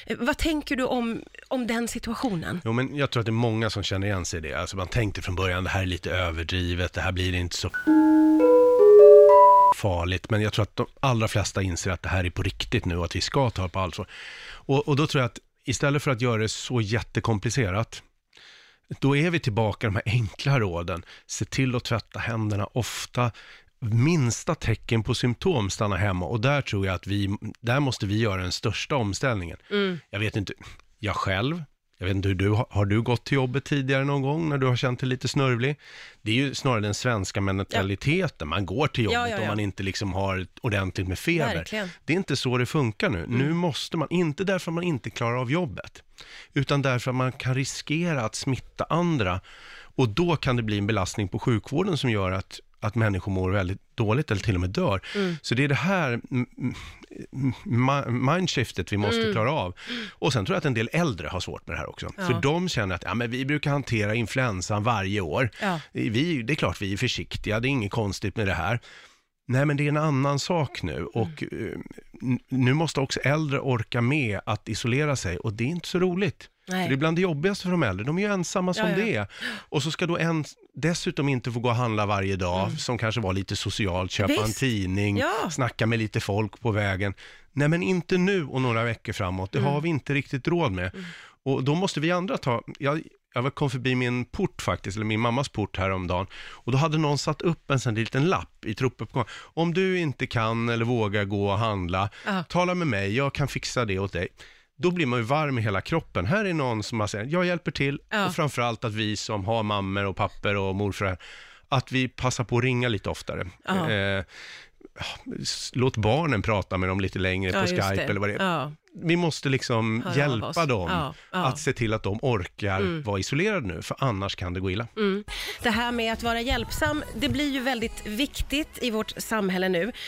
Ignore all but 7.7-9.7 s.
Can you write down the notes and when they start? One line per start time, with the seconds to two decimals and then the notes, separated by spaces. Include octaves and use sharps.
7.74 F#6
7.87 D#4
8.40 B4
8.79 G#4
8.99 D5
9.29 B5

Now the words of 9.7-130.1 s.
farligt, men jag tror att de allra flesta inser att det här är på riktigt nu och att vi ska ta det på allvar. Och, och då tror jag att istället för att göra det så jättekomplicerat, då är vi tillbaka i de här enkla råden. Se till att tvätta händerna ofta. minsta tecken på symptom stanna hemma och där tror jag att vi, där måste vi göra den största omställningen. Jag vet inte, jag själv, jag vet inte hur du, har du gått till jobbet tidigare någon gång när du har känt dig lite snörvlig? Det är ju snarare den svenska mentaliteten, man går till jobbet Ja, ja, ja. om man inte liksom har ordentligt med feber. Verkligen. Det är inte så det funkar nu. Nu måste man, inte därför att man inte klarar av jobbet, utan därför att man kan riskera att smitta andra. Och då kan det bli en belastning på sjukvården som gör att, att människor mår väldigt dåligt eller till och med dör. Så det är det här mm, mm, mi- mindshiftet vi måste klara av. Och sen tror jag att en del äldre har svårt med det här också. Ja. För de känner att ja, men vi brukar hantera influensan varje år. Ja. Vi, det är klart vi är försiktiga, det är inget konstigt med det här. Nej, men det är en annan sak nu och Mm. eh, n- nu måste också äldre orka med att isolera sig och det är inte så roligt. Nej. Det är bland det jobbigaste för de äldre, de är ju ensamma som Ja, ja. det är. Och så ska då en dessutom inte få gå och handla varje dag, Mm. som kanske var lite socialt, köpa en Visst. tidning, Ja. snacka med lite folk på vägen. Nej, men inte nu och några veckor framåt, det Mm. har vi inte riktigt råd med. Och då måste vi andra ta, jag, jag kom förbi min port faktiskt, eller min mammas port häromdagen, och då hade någon satt upp en sån liten lapp i trappuppgången. Om du inte kan eller vågar gå och handla, Ja. tala med mig, jag kan fixa det åt dig. Då blir man ju varm i hela kroppen. Här är någon som har sagt, jag hjälper till, Ja. och framförallt att vi som har mammor och papper och morföräldrar, att vi passar på att ringa lite oftare. Eh, låt barnen prata med dem lite längre Ja, på Skype eller vad det är. Ja. Vi måste liksom Höra av hjälpa dem Ja, ja. att se till att de orkar vara isolerade nu, för annars kan det gå illa. Mm. Det här med att vara hjälpsam, det blir ju väldigt viktigt i vårt samhälle nu.